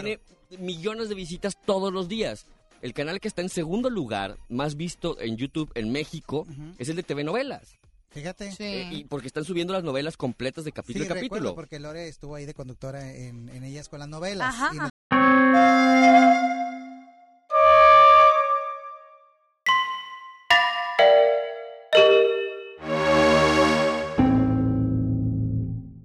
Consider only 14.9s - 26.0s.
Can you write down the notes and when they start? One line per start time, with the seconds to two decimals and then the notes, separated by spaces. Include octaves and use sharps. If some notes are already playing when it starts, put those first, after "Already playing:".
15.12 C4 C#5
15.53 F5
17.52 C#5 D#5 D6
19.66 C6 B6
20.50 F5 B5 D6 A6 A#6
20.99 A#4 D5 E5 F5 G5
21.93 G4 A#4 D#5
22.77 D#2 C#5
24.18 D#1 A1 C4